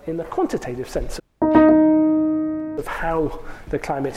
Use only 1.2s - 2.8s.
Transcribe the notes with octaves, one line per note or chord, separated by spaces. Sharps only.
D#4
D#4
D#4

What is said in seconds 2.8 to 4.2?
of how the climate